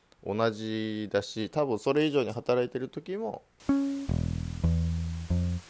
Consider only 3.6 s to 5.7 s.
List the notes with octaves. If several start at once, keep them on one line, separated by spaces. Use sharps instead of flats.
C#4
E1
E2
F2